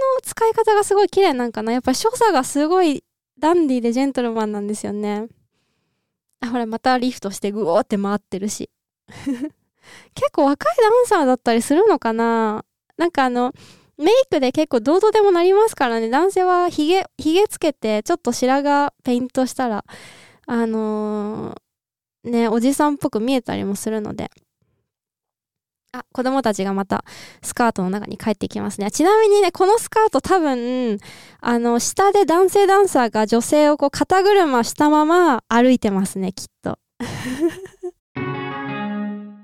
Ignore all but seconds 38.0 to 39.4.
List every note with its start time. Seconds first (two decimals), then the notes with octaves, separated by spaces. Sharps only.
38.17 C#3 F#4
38.34 C#4 F#4
38.51 C#4 G#4
38.68 G#3 G#4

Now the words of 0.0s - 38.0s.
使い方がすごい綺麗なんかな。やっぱ所作がすごいダンディーでジェントルマンなんですよね。あ、ほら、またリフトしてグオーって回ってるし。結構若いダンサーだったりするのかななんかあの、メイクで結構どうとでもなりますからね。男性はヒゲ、ヒゲつけて、ちょっと白髪ペイントしたら、あのー、ね、おじさんっぽく見えたりもするので。あ、子供たちがまたスカートの中に帰ってきますね。ちなみにね、このスカート多分、あの、下で男性ダンサーが女性をこう肩車したまま歩いてますね、きっと。